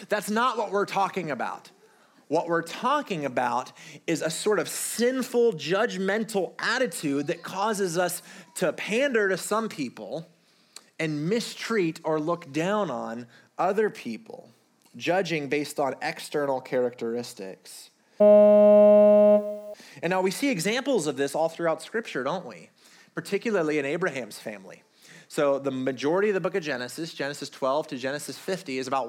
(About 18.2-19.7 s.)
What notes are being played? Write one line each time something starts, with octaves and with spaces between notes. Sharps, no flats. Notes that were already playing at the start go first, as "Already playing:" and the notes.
Already playing: G#3